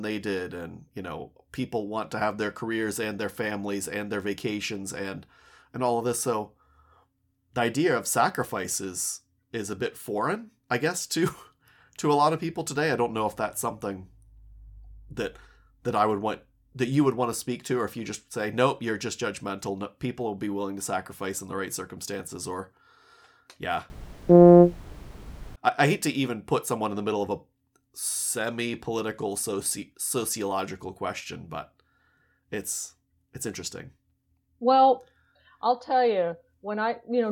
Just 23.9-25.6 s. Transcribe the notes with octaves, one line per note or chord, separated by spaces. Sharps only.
F3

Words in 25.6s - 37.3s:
I, I hate to even put someone in the middle of a semi-political soci- sociological question, but it's it's interesting. Well, I'll tell you when I, you know,